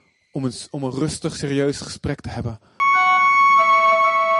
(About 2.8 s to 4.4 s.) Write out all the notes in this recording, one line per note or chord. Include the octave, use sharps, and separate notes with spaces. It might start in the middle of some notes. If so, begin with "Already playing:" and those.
Already playing: C#6
F#5
E5
E5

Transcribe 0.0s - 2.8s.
om een, om een rustig, serieus gesprek te hebben